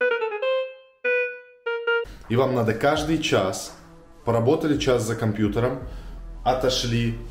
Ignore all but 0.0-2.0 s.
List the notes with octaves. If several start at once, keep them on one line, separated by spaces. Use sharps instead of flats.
B4
A#4
A4
G#4
C5
B4
A#4
A#4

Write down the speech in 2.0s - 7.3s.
И вам надо каждый час, поработали час за компьютером, отошли